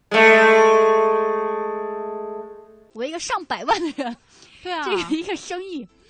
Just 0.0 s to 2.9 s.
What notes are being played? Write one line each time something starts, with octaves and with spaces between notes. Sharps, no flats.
G#3 A3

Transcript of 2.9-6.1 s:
我一个上百万的人，对啊， 这个一个生意，